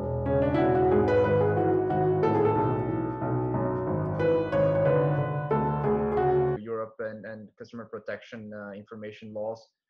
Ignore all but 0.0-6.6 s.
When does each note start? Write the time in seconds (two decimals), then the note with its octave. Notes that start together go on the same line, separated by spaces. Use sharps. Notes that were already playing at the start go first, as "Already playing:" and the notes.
Already playing: E1
0.26 C#3 C#4
0.42 D4
0.54 E4
0.58 E1 F#4
0.75 F#4
0.91 G#2 G#4
1.08 B4
1.24 G#1 B4
1.41 G#4
1.57 E3 F#4
1.90 G#1 F#4
2.23 A2 A4
2.35 G#4
2.45 A4
2.55 B1
2.88 E3
3.21 B1
3.54 F#2
3.87 G#1
4.19 E3 B4
4.52 G#1 C#5
4.75 C#5
4.85 D3 B4
5.18 D3
5.51 D2 A4
5.84 D2 G#4
6.12 G#4
6.17 C#3 F#4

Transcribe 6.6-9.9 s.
Europe and, and customer protection uh, information laws,